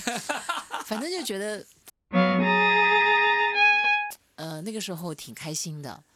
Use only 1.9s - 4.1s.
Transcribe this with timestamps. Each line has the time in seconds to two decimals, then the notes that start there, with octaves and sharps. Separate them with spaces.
2.11 F#3 B3 C#5 F5
2.42 G#4 A#5 D#6 A6
3.55 G#5